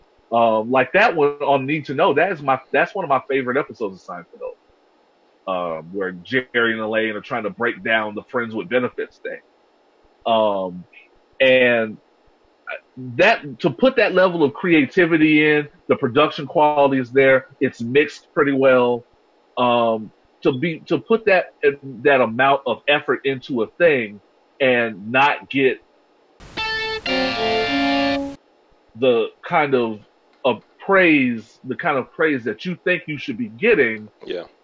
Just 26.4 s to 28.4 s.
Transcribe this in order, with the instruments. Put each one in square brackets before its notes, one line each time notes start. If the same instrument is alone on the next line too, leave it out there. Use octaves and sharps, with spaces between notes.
[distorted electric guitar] A4
[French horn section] F#3 C4 [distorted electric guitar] D5 F5
[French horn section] F2 A3
C#4